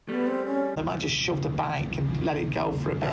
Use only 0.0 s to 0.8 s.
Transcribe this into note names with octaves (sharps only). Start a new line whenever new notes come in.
G3 A3 B3
C4
C#4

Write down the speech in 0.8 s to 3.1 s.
They might just shoved a bike and let it go for a bit.